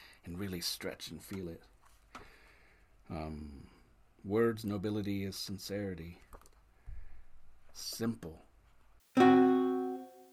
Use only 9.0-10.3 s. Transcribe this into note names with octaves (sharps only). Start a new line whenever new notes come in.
C4 F#4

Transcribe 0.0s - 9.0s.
and really stretch and feel it. Um, words nobility is sincerity. Simple.